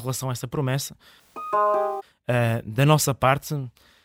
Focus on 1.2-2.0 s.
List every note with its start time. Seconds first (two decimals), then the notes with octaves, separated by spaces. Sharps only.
1.36 D#6
1.53 G#3
1.74 G4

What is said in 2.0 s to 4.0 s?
Uh, da nossa parte,